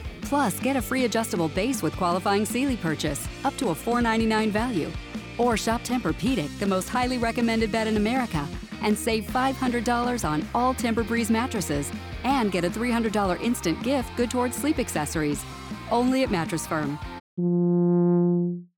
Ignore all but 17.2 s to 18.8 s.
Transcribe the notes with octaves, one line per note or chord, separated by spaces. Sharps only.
F3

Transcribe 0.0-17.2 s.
Plus, get a free adjustable base with qualifying Sealy purchase, up to a 499 value. Or shop Tempur-Pedic, the most highly recommended bed in America, and save $500 on all Tempur-Breeze mattresses and get a $300 instant gift good towards sleep accessories. Only at Mattress Firm.